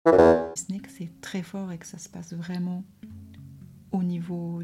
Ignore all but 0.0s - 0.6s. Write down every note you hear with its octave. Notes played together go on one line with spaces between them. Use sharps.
E3
F#2
E2